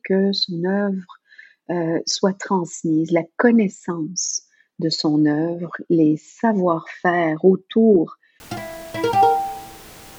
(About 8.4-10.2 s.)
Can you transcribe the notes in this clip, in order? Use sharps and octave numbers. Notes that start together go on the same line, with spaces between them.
F4
E4
E4
A#4
G4
A#4